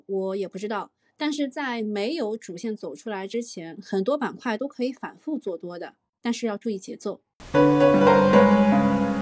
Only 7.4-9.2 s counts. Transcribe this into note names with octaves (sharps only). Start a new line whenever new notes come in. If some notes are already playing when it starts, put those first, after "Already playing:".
D3 B4 C#5
B4 C#5
G3
B4
A#4 C5
G#3 B4 C#5
C#3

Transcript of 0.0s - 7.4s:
我也不知道。但是在没有主线走出来之前，很多板块都可以反复做多的，但是要注意节奏